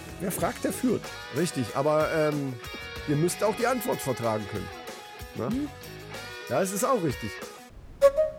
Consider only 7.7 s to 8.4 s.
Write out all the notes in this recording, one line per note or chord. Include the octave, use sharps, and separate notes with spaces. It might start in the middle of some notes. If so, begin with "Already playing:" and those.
C#5
D#5